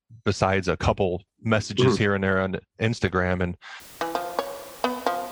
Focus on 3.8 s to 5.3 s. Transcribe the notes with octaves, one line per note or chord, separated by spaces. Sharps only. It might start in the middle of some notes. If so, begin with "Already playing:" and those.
E3
F3
C#5
B3
F3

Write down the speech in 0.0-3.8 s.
besides a couple messages mm-hmm. here and there on Instagram and